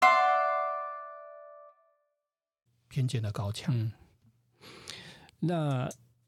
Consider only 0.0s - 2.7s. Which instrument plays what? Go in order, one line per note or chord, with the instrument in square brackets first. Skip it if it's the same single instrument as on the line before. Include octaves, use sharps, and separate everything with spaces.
[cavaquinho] D5 E5 F#5 C6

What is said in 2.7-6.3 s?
偏见的高墙。嗯，那